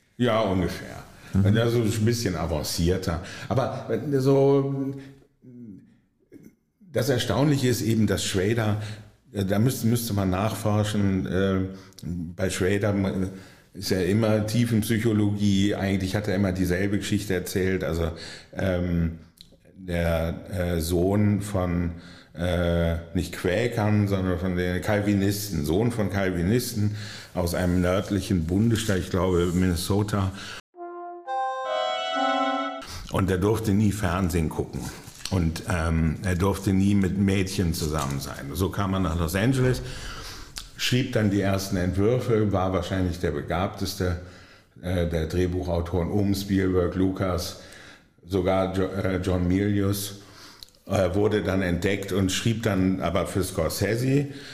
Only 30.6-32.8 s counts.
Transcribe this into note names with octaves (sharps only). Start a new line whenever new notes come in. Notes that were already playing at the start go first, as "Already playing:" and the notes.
F4
C5 G5
D#5 E5 F#5
C4 C#4